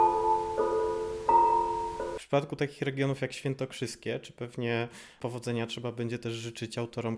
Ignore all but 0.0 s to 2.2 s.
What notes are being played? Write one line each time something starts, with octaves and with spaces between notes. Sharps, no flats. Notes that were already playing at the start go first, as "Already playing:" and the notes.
Already playing: F4 A4 C5 A5
F4 A4 C5
F4 A4 C5 A#5
F4 A4 C5